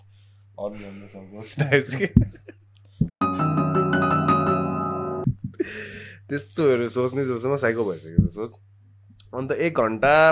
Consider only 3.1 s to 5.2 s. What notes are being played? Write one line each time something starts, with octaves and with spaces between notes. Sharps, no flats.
F#2 D#6
D#3 E6
F#2 D#6
F#3 E6
F#2 F#6
D#6
D#3 E6
F#2 D#6
F#3 E6